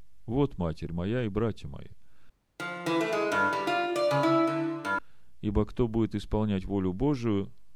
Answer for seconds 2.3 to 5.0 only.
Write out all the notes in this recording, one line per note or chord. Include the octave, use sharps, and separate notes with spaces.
F3
E3
A3
G#3
G2
G3
F4
D5
C#3
E4
D3
G2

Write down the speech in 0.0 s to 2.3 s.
вот матерь моя и братья мои.